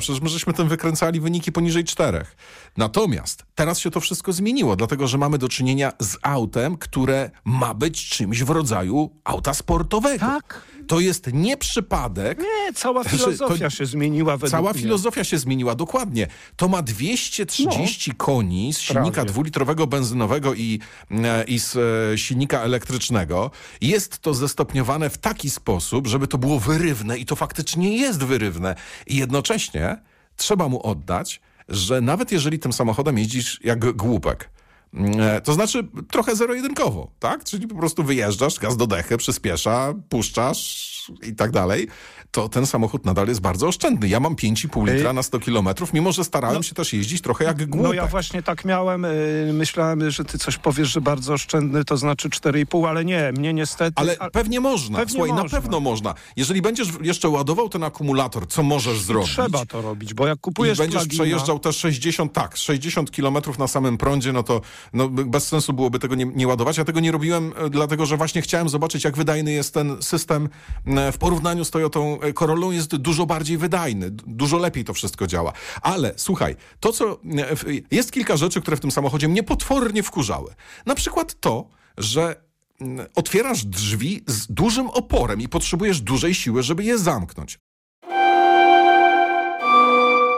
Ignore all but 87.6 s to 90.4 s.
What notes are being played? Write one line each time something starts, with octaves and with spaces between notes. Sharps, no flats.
F4 G5
B3 D6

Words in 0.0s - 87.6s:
Przecież my żeśmy tym wykręcali wyniki poniżej czterech. Natomiast teraz się to wszystko zmieniło, dlatego że mamy do czynienia z autem, które ma być czymś w rodzaju auta sportowego. Tak. To jest nie przypadek. Nie, cała Znaczy, filozofia to- się zmieniła według Cała mnie. filozofia się zmieniła, dokładnie. To ma 230 koni z silnika Prawie. dwulitrowego benzynowego i, e, i z e, silnika elektrycznego. Jest to zestopniowane w taki sposób, żeby to było wyrywne i to faktycznie jest wyrywne. I jednocześnie trzeba mu oddać, że nawet jeżeli tym samochodem jeździsz jak głupek, e, to znaczy trochę zero-jedynkowo, tak? Czyli po prostu wyjeżdżasz, gaz do dechy, przyspiesza, puszczasz i tak dalej, to ten samochód nadal jest bardzo oszczędny. Ja mam 5,5 litra na 100 kilometrów, mimo że starałem się też jeździć trochę jak głupek. No ja właśnie tak miałem, y, myślałem, że ty coś powiesz, że bardzo oszczędny, to znaczy 4,5, ale nie, mnie niestety... Ale a- pewnie można. Pewnie Słuchaj, na można. pewno można. Jeżeli będziesz jeszcze ładował ten akumulator, co możesz zrobić? Trzeba to robić, bo jak I kupujesz będziesz plugina, przejeżdżał te 60, tak, 60 kilometrów na samym prądzie, no to no, bez sensu byłoby tego nie, nie ładować. Ja tego nie robiłem, e, dlatego że właśnie chciałem zobaczyć, jak wydajny jest ten system e, w porównaniu z Toyotą Corollą jest dużo bardziej wydajny, dużo lepiej to wszystko działa. Ale słuchaj, to co, e, jest kilka rzeczy, które w tym samochodzie mnie potwornie wkurzały. Na przykład to, że otwierasz drzwi z dużym oporem i potrzebujesz dużej siły, żeby je zamknąć.